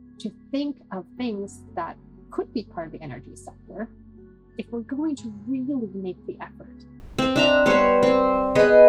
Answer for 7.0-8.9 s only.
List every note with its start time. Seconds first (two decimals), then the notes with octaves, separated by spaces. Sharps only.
7.18 C4
7.36 D4 E5 A#5
7.66 G3 B3 C5 C#5
8.03 C4
8.55 B3 G#4 B4 D#5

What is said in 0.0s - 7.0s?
to think of things that could be part of the energy sector if we're going to really make the effort